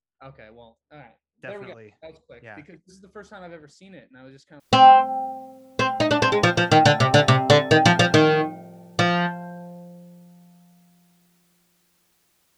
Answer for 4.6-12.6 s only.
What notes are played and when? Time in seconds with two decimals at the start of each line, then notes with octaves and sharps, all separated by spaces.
4.73 C4
5.79 C4
6.00 D#4
6.11 D4
6.22 C4
6.32 G#3
6.43 F3
6.57 F3
6.72 D#3
6.85 D3
7.00 C3
7.14 D3
7.28 C3
7.50 D3
7.71 D#3
7.86 F3
7.99 F3
8.14 D#3
8.99 F3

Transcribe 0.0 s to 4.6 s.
Okay, well, all right. Definitely. That was quick Yeah. because this is the first time I've ever seen it, and I was just kind